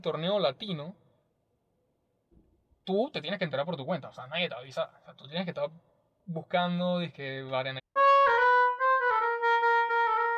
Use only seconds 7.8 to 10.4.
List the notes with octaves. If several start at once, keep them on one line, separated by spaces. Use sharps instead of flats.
C#5
A#4
B4
C5
B4
A4
A#4
A#4
A#4
A#4
A4
A#4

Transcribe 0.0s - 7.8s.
torneo latino, tú te tienes que enterar por tu cuenta. O sea, nadie te avisa. O sea, tú tienes que estar buscando, que Arena